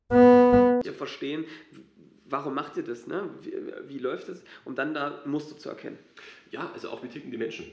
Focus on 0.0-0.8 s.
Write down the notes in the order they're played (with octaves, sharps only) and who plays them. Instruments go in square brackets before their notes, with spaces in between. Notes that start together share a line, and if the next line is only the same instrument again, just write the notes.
[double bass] B3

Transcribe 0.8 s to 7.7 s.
zu verstehen, warum macht ihr das, ne? wie, wie läuft es, um dann da Muster zu erkennen. Ja, also auch wie ticken die Menschen.